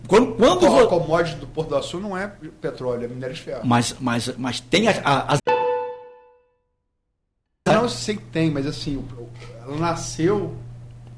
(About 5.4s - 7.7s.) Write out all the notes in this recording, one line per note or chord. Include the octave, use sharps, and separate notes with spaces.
B4 A5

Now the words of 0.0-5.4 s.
Quando, quando O commodity do Porto do Açu não é petróleo, é minério de ferro. mas, mas, mas tem a- a- as.